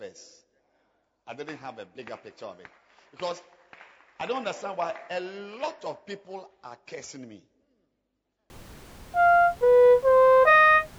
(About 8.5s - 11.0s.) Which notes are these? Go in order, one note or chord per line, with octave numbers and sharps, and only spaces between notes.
F5
B4
C5
D#5